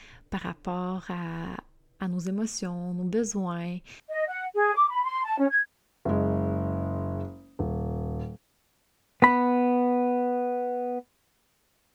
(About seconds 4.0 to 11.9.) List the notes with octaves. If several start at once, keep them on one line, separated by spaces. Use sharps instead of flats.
D#5
F#5
G#4
D6
B5
C6
A5
C#4
G#6
F#1 G#3
D#1
B3 B5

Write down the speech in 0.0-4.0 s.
par rapport à, nos émotions, nos besoins